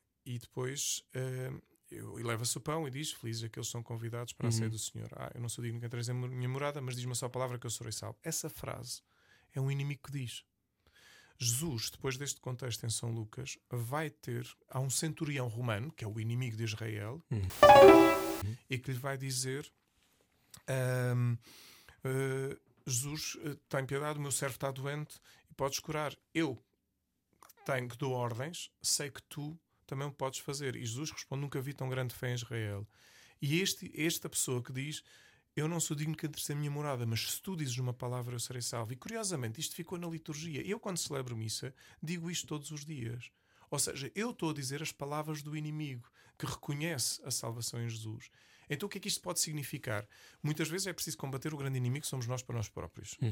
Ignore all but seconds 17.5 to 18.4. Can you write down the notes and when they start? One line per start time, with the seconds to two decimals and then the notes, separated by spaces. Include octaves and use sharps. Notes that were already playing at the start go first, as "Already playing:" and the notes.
17.63 D5
17.69 G#5
17.75 C#5
17.82 G4
17.88 E4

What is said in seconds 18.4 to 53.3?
e que lhe vai dizer: ahm, ah, Jesus, ah, tem piedade, o meu servo está doente e podes curar. Eu que tenho que dou ordens, sei que tu também o podes fazer. E Jesus responde: Nunca vi tão grande fé em Israel. E este, esta pessoa que diz: Eu não sou digno que entres em minha morada, mas se tu dizes uma palavra, eu serei salvo. E curiosamente, isto ficou na liturgia. Eu, quando celebro missa, digo isto todos os dias. Ou seja, eu estou a dizer as palavras do inimigo que reconhece a salvação em Jesus. Então, o que é que isto pode significar? Muitas vezes é preciso combater o grande inimigo que somos nós para nós próprios.